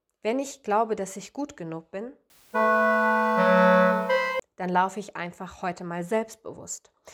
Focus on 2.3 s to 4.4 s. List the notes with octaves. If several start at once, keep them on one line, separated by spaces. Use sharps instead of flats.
A3 B4
F#3
C5 B5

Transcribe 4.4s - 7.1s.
dann laufe ich einfach heute mal selbstbewusst.